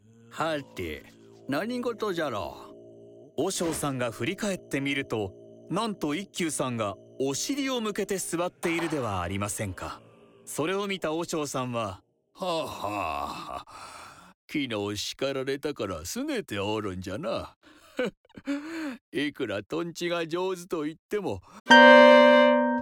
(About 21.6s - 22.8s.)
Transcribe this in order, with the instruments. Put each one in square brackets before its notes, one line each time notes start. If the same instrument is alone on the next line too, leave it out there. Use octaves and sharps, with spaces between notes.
[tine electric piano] B3 A#5 G6 [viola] C5 D5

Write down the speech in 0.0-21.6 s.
はて何事じゃろ？う和尚さんが振り返ってみるとなんと一休さんがお尻を向けて座っているではありませんか。それを見た和尚さんははあはあ昨日叱られたから拗ねておるんじゃな。いくらとんちが上手と言っても